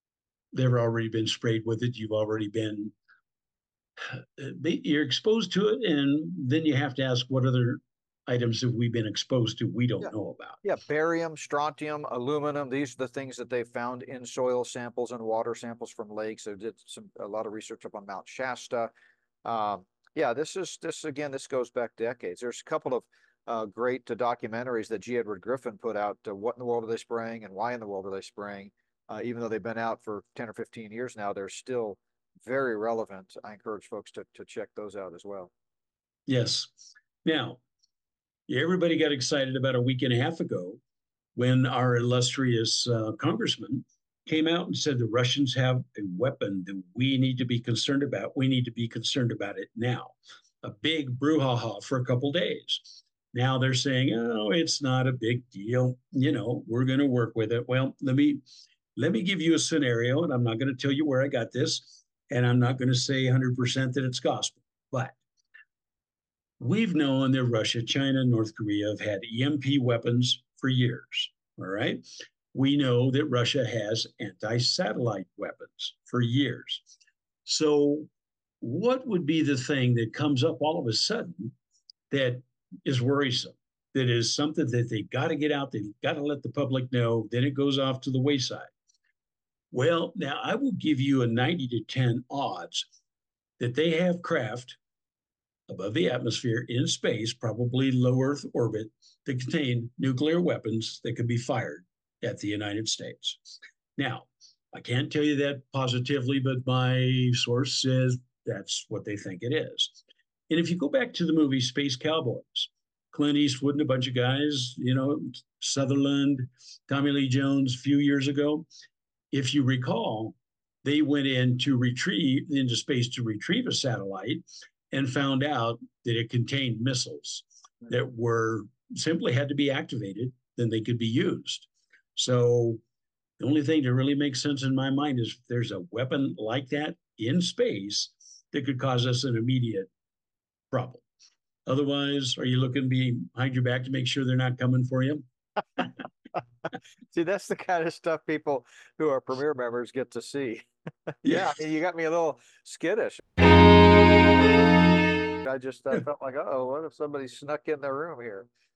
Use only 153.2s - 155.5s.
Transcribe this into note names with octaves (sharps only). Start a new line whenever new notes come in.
F2 G#3 D#4
D#4 A4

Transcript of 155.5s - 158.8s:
I just I felt like, oh, what if somebody snuck in the room here?